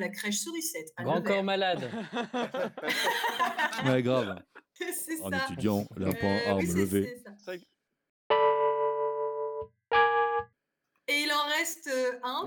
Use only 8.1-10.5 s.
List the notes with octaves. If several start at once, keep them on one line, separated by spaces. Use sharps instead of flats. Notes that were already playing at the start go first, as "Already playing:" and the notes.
A4 D5 B5
A#4 G#5 D6 G#6